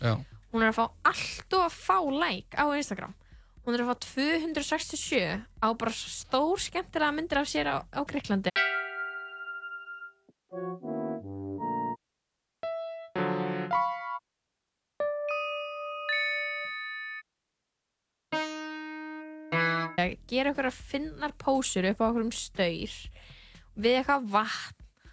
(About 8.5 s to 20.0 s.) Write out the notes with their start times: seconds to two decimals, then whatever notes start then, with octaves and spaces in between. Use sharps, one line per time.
8.56 G4 E5 F#5 F6
10.52 F3 F#4 C#5
10.82 D#3 A#3 B3 C#4 E4 F#4
11.21 G2
11.59 A#1 A#2 D3 A3 A#5
12.63 E5
13.15 D3 F3 F#3
13.71 F5 B5 C#6
15.00 D5
15.29 D#6 D#7
16.09 A6 C#7
18.32 D#4
19.52 E3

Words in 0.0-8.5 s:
Já. Hún er að fá allt og að fá like á Instagram. Hún er að fá 267 á bara stór skemmtilega myndir af sér á, á Greiklandi